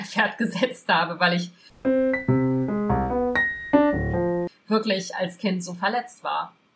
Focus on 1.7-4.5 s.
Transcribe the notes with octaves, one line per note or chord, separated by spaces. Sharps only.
C4
B6
C3
G#3
C2
B3
A#6
D4
D1
F3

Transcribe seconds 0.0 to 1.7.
Pferd gesetzt habe, weil ich